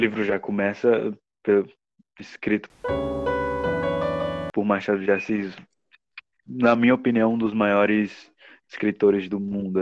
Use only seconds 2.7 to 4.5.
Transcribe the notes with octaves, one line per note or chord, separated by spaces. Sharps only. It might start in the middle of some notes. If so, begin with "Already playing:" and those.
B4
D2 C#3 G3 C#5
B4
F#2 E3 B3 D4 B4
C#5
D5
D5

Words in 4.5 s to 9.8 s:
por Machado de Assis, na minha opinião, um dos maiores escritores do mundo,